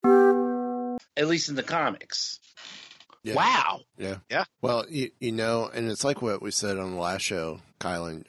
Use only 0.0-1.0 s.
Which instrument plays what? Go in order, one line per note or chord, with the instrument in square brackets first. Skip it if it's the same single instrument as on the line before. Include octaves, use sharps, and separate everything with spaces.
[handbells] B3 [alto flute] G4